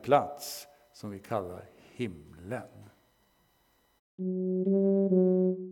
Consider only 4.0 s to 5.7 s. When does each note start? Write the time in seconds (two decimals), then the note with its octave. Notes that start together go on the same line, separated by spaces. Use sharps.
4.19 F#3
4.65 G3
5.10 F#3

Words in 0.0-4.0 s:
plats som vi kallar himlen.